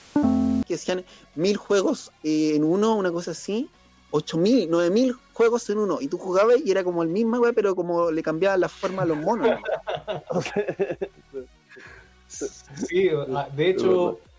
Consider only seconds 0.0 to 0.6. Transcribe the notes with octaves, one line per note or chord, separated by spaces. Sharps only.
D4
F2 A3 C4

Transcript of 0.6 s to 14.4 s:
que decían mil juegos eh, en uno, una cosa así? Ocho mil, nueve mil juegos en uno. Y tú jugabas y era como el mismo, güey, pero como le cambiaban la forma a los monos. Sí, ah, de hecho,